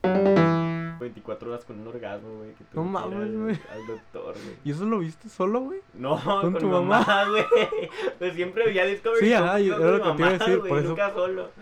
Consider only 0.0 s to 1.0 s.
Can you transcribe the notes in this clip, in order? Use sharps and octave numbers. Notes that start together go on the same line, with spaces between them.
F#3
G3
G3
E3